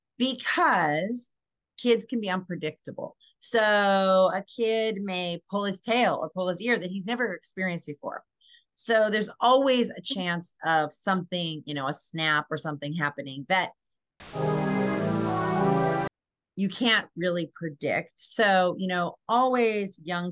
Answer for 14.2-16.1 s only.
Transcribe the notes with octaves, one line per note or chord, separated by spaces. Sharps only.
C3 D#3 G3 G#4
A2 E3 G3
F#4
C#3 E3 G3 G4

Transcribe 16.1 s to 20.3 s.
you can't really predict. So, you know, always young